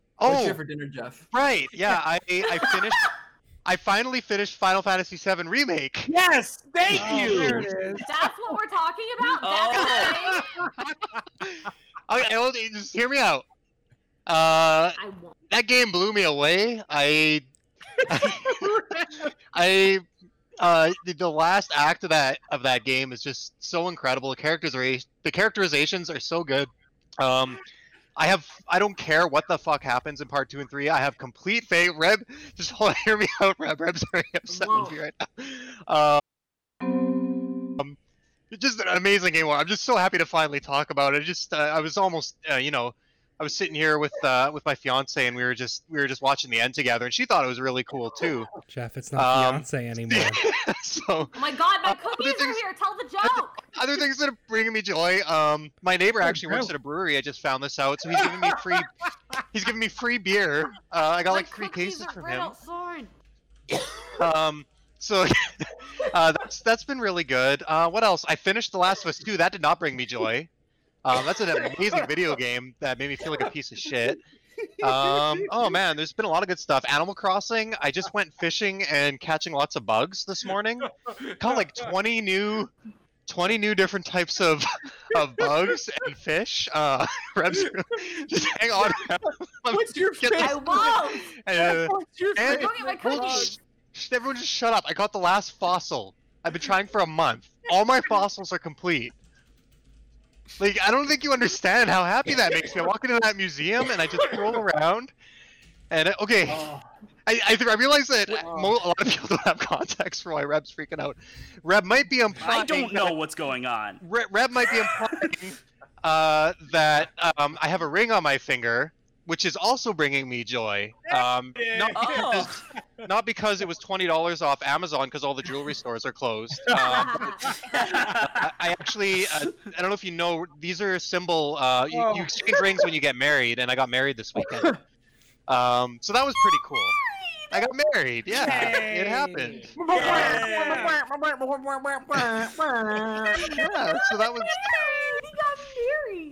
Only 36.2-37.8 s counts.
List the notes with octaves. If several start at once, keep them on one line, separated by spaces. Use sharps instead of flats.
F#3 B3 C4 G4 C5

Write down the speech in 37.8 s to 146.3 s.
Um, it's just an amazing game. I'm just so happy to finally talk about it. Just uh, I was almost uh, you know I was sitting here with uh, with my fiance and we were just we were just watching the end together and she thought it was really cool too. Jeff, it's not Um, fiance anymore. so Oh my god, my Uh, cookies are here. Tell the joke. other things that are bringing me joy. Um, my neighbor Oh, actually works at a brewery. I just found this out, so he's giving me free. he's giving me free beer. Uh, I got My like three cookies cases are from right him. outside. Um, so uh, that's that's been really good. Uh, what else? I finished The Last of Us 2. That did not bring me joy. Um, that's an amazing video game that made me feel like a piece of shit. Um, oh man, there's been a lot of good stuff. Animal Crossing. I just went fishing and catching lots of bugs this morning. Caught like 20 new, 20 new different types of of bugs and fish. Uh, Reb's, just hang on. What's your Get? I won't. Uh, What's your and- face? Go get my Hold cookies. Everyone just shut up. I got the last fossil. I've been trying for a month. All my fossils are complete. Like, I don't think you understand how happy that makes me. I walk into that museum and I just roll around. And, uh, okay, Oh, I, I, think I realize that mo- a lot of people don't have context for why Reb's freaking out. Reb might be implying I don't know what's going on. Re- Reb might be implying uh, that um, I have a ring on my finger, which is also bringing me joy. Um, not, Oh. because, not because it was twenty dollars off Amazon because all the jewelry stores are closed. Um, I, I actually, uh, I don't know if you know, these are symbol. Uh, you, you Oh. exchange rings when you get married, and I got married this weekend. Um, so that was pretty cool. I got married. Yeah, it happened. Yeah, so that was. He got married.